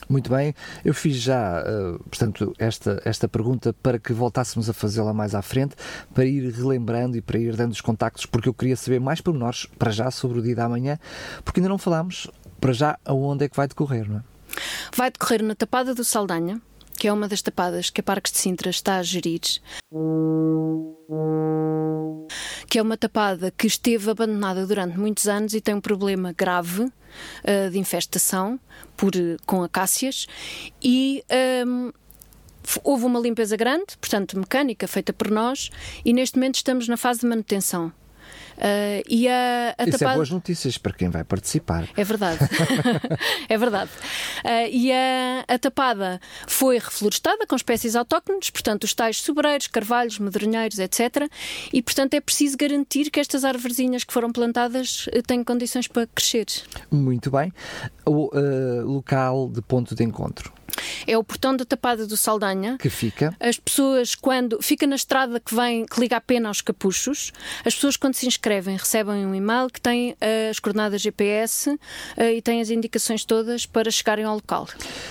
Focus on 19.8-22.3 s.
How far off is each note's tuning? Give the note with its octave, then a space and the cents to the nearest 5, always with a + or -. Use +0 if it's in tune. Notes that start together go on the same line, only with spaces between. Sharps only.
D#3 +35
D#3 +15